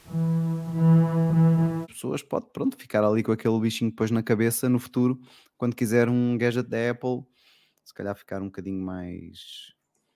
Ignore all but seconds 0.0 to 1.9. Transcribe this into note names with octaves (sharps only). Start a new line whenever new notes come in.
E3
E3
E3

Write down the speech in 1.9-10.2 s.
pessoas pode pronto, ficar ali com aquele bichinho depois na cabeça no futuro, quando quiser um gadget da Apple, se calhar ficar um bocadinho mais,